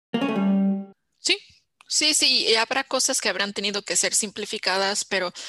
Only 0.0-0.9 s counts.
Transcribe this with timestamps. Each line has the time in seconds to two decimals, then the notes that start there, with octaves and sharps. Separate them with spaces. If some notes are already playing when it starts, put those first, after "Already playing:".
0.14 A#3
0.21 C#4
0.28 A3
0.36 G3